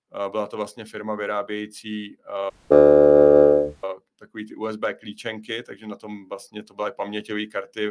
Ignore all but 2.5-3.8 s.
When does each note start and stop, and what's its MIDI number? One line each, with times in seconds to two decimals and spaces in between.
2.71 3.66 38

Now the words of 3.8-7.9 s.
takový ty USB klíčenky, takže na tom vlastně to byly paměťové karty.